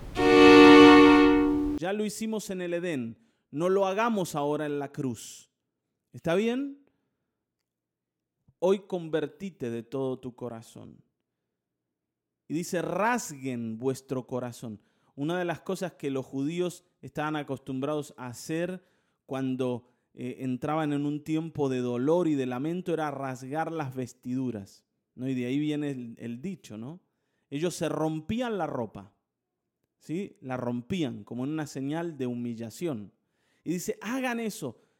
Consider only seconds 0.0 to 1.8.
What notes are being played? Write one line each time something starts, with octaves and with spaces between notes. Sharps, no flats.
D4 F#4 A#4